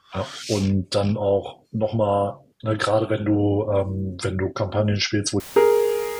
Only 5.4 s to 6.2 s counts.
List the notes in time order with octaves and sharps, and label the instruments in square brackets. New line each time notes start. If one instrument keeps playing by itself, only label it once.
[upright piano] G#4 A#4